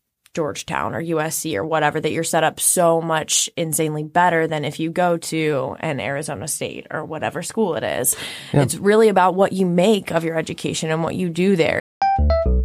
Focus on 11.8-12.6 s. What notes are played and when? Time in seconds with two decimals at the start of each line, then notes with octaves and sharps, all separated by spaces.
12.02 G5
12.19 D2
12.30 E5
12.46 B1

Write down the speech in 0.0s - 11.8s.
Georgetown or USC or whatever, that you're set up so much insanely better than if you go to an Arizona State or whatever school it is. It's really about what you make of your education and what you do there.